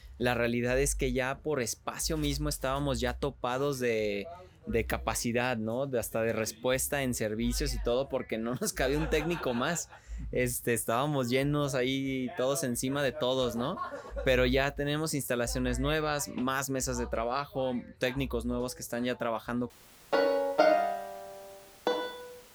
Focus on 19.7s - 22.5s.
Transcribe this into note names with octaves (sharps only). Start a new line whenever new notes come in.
C#4 A#4 B4
G3 D#5 F5 F#5
B4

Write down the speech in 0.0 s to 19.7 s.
la realidad es que ya por espacio mismo estábamos ya topados de, de capacidad, ¿no? De hasta de respuesta en servicios y todo porque no nos cabía un técnico más. Este, estábamos llenos ahí todos encima de todos, ¿no? Pero ya tenemos instalaciones nuevas, más mesas de trabajo, técnicos nuevos que están ya trabajando